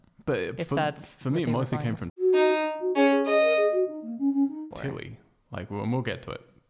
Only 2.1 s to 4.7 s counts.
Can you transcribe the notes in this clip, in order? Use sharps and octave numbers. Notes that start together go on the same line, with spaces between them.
F#4
D#4
D#4
F#4
C#4 G#4
G#4
G#4 D#5
A#4
G#4
F#4
D#4
A#3
C#4
C#4
D#4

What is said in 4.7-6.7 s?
Tilly. Like we'll, we'll get to it.